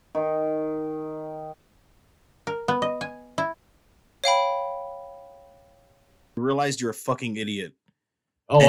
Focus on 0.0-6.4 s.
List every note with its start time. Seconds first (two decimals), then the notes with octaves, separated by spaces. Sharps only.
0.15 D#3
2.47 A#4
2.68 B3
2.82 D#5
3.01 G#5
3.38 E4
4.24 C#5 F5 G5 B5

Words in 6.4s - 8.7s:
realized you're a fucking idiot. oh,